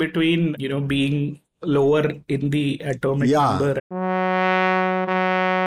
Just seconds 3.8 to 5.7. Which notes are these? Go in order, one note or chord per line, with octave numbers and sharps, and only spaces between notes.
F#3
F#3